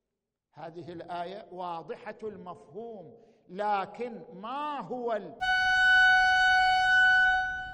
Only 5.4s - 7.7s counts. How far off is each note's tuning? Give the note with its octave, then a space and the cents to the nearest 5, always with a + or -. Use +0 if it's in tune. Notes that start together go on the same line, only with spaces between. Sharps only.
F#5 +15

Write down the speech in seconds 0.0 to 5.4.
هذه الآية واضحة المفهوم لكن ما هو